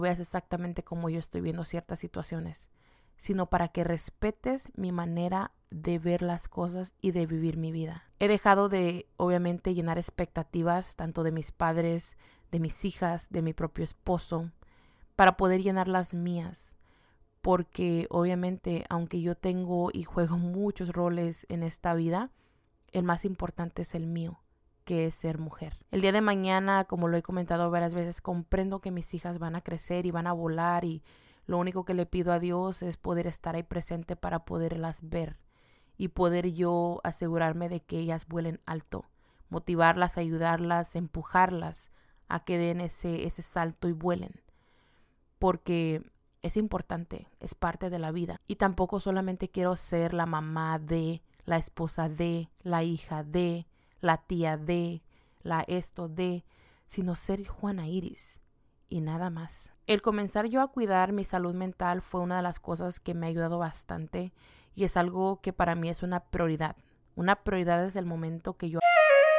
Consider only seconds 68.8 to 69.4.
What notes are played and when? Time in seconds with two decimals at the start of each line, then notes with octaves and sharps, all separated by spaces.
68.82 F5
68.97 D#5
69.10 C#5
69.23 D#5